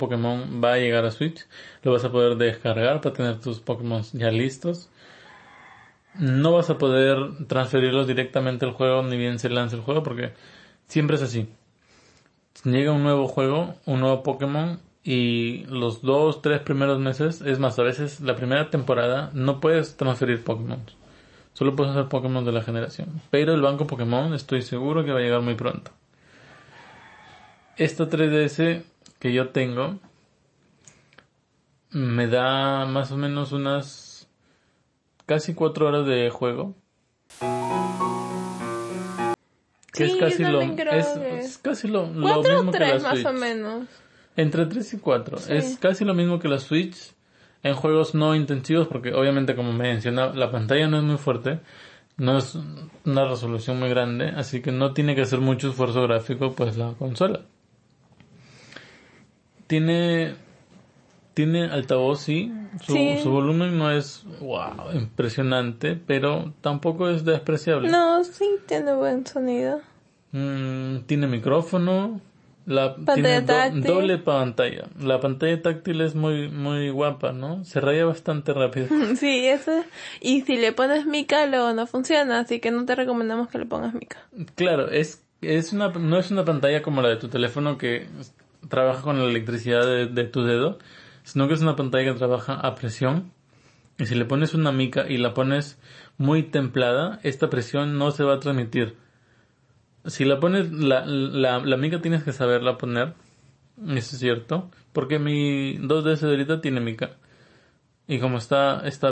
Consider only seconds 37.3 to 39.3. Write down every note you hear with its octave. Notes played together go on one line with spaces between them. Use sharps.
B2 E5 G#5
A#5
F#3 G#5 B5
B2 A#5 C#6
F#3
A#2
F#3
A#2 G#5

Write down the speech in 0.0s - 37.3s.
Pokémon va a llegar a Switch. Lo vas a poder descargar para tener tus Pokémon ya listos. No vas a poder transferirlos directamente al juego ni bien se lance el juego porque siempre es así. Llega un nuevo juego, un nuevo Pokémon y los dos, tres primeros meses, es más, a veces la primera temporada no puedes transferir Pokémon. Solo puedes hacer Pokémon de la generación. Pero el banco Pokémon estoy seguro que va a llegar muy pronto. Esta 3DS que yo tengo me da más o menos unas casi cuatro horas de juego.